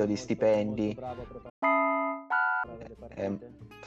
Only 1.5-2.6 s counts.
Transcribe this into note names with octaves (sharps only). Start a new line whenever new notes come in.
C#4 E5 A5 B5 D#6 C7
F#5 A5 B5 F6 F#6